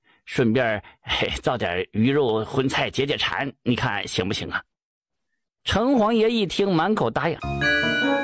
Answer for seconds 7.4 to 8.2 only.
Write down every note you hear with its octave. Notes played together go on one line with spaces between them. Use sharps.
C#2 F4 D#6
D3 D5 F#6 G#6 B6 D7
A#2 D#3 E4
B3 C#4 A#4 G#5